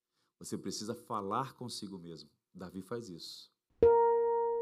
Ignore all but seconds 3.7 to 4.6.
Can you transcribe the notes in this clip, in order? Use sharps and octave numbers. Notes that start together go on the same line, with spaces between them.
A#4